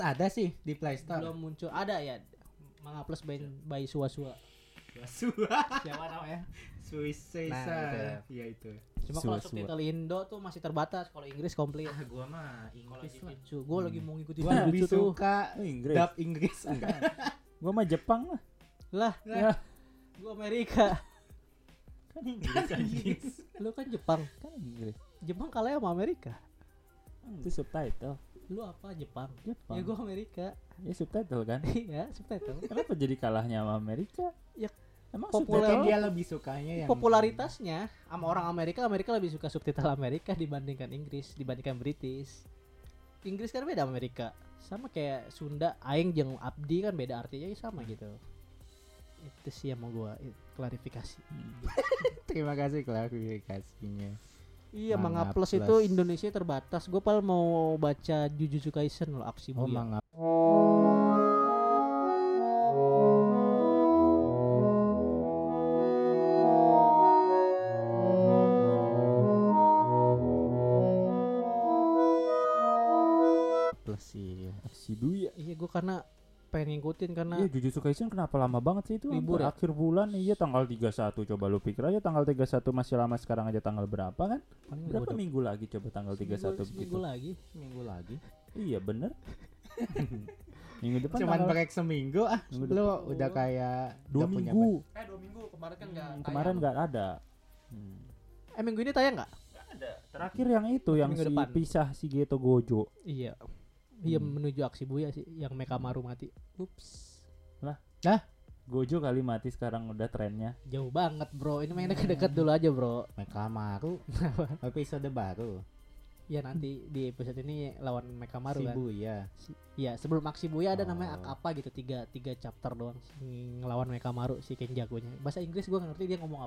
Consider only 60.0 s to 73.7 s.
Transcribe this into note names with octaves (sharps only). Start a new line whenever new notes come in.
E3
G#3
C#4
G#4
A#3
C#4
F#4
A#3
C#3
G#3
B3
E4
E2
B2
G#3
E2
E3
B3
F#4
E3
A#3
D#4
F#4
C#5
A#2
F#3
B3
A#2
B2
G#3
D#4
B2
E2
B2
F#3
B3
A#3
E4
B4
D#5
A#3
E4
B4
E5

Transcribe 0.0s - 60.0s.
ada sih di Play Store. belum muncul. Ada ya. Manga Plus by, by Suwa Suwa. Siapa namanya? Suicide. Nah, itu ya. Iya itu. Cuma kalau subtitle Indo tuh masih terbatas. Kalau Inggris komplit. Ah, gua mah Inggris lah. Jujutsu, gue lagi mau ngikutin Gua lebih tuh. suka Oh, Inggris. dub Inggris enggak. Gua mah Jepang lah. Lah, Ya, gue Amerika. Kan Inggris anjing. Lu kan Jepang. Kan Inggris. Jepang kalah sama Amerika. Itu subtitle. Lu apa Jepang? Jepang. Ya gua Amerika. Ya subtitle kan. Iya, subtitle. Kenapa jadi kalahnya sama Amerika? Ya, Emang populer. Dia lebih sukanya yang Popularitasnya sama orang Amerika, Amerika lebih suka subtitle Amerika dibandingkan Inggris, dibandingkan British. Inggris kan beda Amerika. Sama kayak Sunda, aing jeung abdi kan beda artinya ya sama gitu. Itu sih yang mau gua i- klarifikasi. Hmm. Terima kasih klarifikasinya. Iya, Manga Manga Plus Plus. itu Indonesia terbatas. Gue paling mau baca Jujutsu Kaisen loh, aksi Oh, Buya. manga